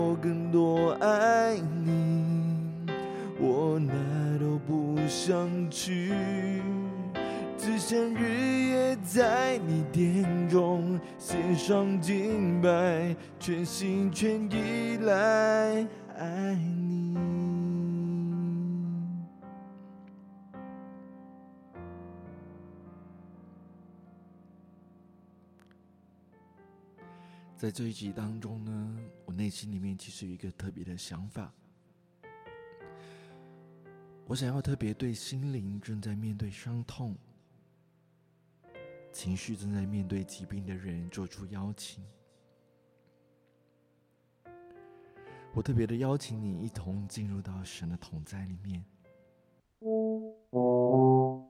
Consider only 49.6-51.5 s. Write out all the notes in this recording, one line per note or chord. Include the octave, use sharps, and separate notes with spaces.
A3
B2
C3